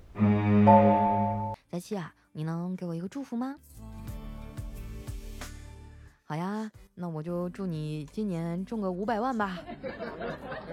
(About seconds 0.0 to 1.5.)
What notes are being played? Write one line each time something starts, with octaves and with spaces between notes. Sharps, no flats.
G#2 G#3
C#5 F5 A5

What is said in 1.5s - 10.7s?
佳期啊，你能给我一个祝福吗？好呀，那我就祝你今年中个五百万吧。